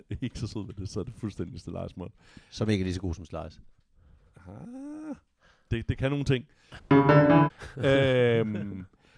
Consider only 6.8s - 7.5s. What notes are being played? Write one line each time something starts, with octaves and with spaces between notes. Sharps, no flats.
C#3
D3
E3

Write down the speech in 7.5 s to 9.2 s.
øhm,